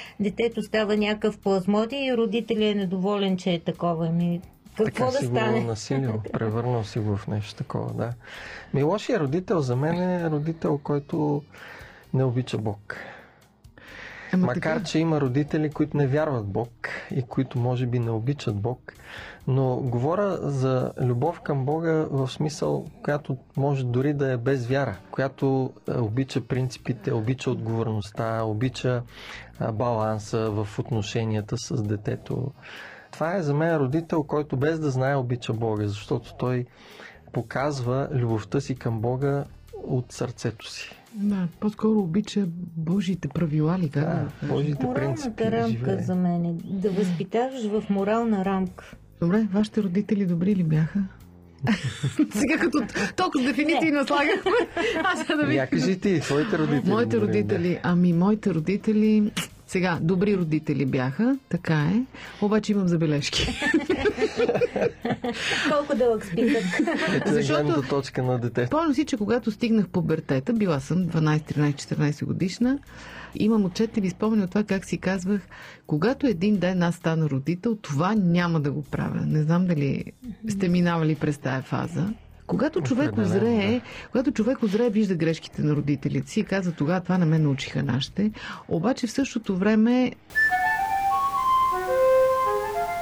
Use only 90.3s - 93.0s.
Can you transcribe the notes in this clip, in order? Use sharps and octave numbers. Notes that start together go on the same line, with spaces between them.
A6
F#5
A5
G5
C#6
C6
F#4
C5
C6
G#4
A5
F5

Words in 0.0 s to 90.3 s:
детето става някакъв плазмоди и родителя е недоволен, че е такова. Ми, какво така да си стане? го насилил, превърнал си го в нещо такова, да. Ми лошия родител за мен е родител, който не обича Бог. Ама Макар, така, че има родители, които не вярват Бог и които може би не обичат Бог, но говоря за любов към Бога в смисъл, която може дори да е без вяра, която е, обича принципите, обича отговорността, обича баланса в отношенията с детето. Това е за мен родител, който без да знае обича Бога, защото той показва любовта си към Бога от сърцето си. да, по-скоро обича Божиите правила ли? Как да? Божите принципи Моралната да рамка живее. за мен е да възпитаваш в морална рамка. Добре, вашите родители добри ли бяха? Сега като толкова дефиниции наслагахме, аз да ви... Я кажи ти, твоите родители. Моите родители, ами моите родители, сега, добри родители бяха, така е, обаче имам забележки. Колко дълъг списък. Защото- гледната точка на детето. Спомням си, че когато стигнах пубертета, била съм 12, 13, 14 годишна, имам отчетливи спомени от това как си казвах, когато един ден аз стана родител, това няма да го правя. Не знам дали сте минавали през тая фаза. Когато човек Определено, озрее, когато човек озрее, вижда грешките на родителите си и казва, тогава това не ме научиха нашите. Обаче в същото време